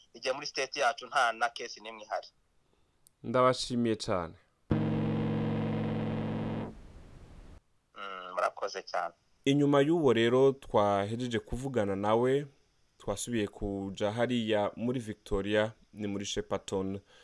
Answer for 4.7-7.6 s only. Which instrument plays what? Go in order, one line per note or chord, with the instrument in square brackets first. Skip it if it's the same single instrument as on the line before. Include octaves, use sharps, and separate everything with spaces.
[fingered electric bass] A2 D#3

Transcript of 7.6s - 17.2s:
Mm, murakoze cyane. Inyuma y'uwo rero twahejeje kuvugana nawe twasubiye kuja hariya muri victoria ni muri shepaton